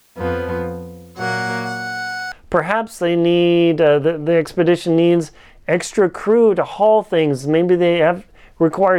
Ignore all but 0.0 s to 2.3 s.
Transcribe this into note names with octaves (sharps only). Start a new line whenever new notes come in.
F2 F3 B3
A#2 F#3 A#3 F#5
F#5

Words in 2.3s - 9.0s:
Perhaps they need, uh, the, the expedition needs extra crew to haul things. Maybe they have